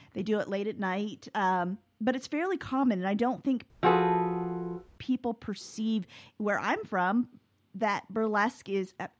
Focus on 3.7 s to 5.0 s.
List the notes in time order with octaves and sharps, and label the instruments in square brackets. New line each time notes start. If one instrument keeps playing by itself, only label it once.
[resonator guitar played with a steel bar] F3 F#4 G#4 A4 B4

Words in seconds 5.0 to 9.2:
people perceive where I'm from that burlesque is